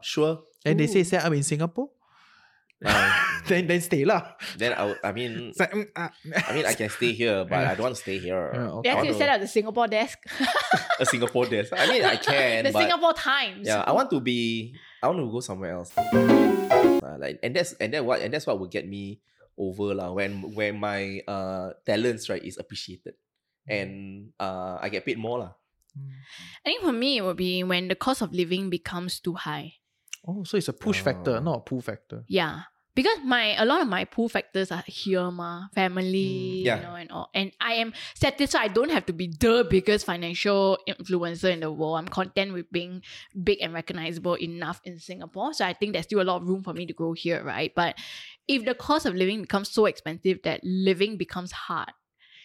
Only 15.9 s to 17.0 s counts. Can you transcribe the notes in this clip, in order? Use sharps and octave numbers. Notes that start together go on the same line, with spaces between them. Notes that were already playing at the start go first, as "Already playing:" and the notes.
F5
A#2 G3 C5 G6
A3 C4 C#4 E4 G4
G3 F#4
F#4 G#4 B4 D#5 E5 G5
C#4 F4